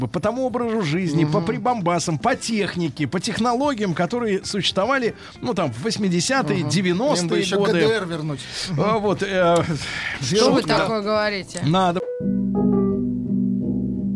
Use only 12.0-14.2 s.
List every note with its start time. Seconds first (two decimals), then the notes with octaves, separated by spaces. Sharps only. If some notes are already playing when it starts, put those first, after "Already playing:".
Already playing: B4
12.20 B1 B2 G3
12.55 B1 B2 G3 G#4
12.72 G4
12.91 B1 B2 G3
13.26 B1 B2 G3
13.61 C2 B2 G3
13.96 B2 G3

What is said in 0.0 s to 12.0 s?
бы, по тому образу жизни, по прибамбасам, по технике, по технологиям, которые существовали, ну там, в 80-е, Им бы 90-е еще годы. ГДР вернуть. А, вот, э, Что вы шутка. такое говорите? Надо